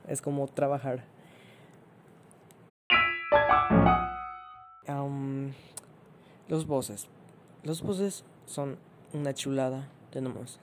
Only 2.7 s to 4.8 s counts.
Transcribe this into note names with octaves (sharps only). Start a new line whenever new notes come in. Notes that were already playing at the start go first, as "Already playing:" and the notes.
E6 G#6 B6 D7 D#7 F7
D5 A5 G#6
F#5 D6 E6
B1 A2 F3 C#4
F#5 D#6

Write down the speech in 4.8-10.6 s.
los bosses. Los bosses son una chulada. Tenemos